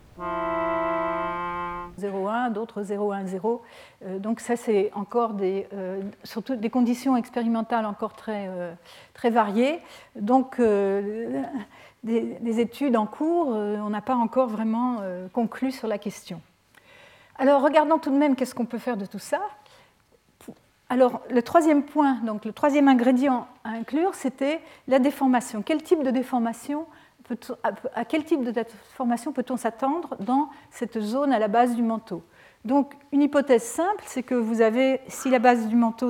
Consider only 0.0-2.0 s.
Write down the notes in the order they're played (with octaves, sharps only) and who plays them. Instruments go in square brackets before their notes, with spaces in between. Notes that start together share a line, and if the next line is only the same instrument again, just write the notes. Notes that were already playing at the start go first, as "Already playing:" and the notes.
[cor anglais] F3 [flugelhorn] E4